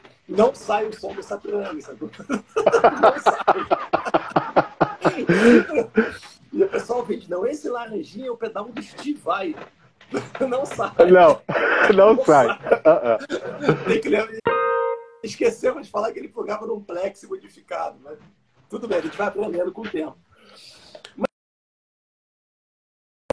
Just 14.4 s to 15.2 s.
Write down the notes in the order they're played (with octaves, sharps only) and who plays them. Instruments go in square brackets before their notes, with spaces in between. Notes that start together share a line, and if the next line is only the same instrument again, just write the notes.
[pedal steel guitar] A#4 C5 D#6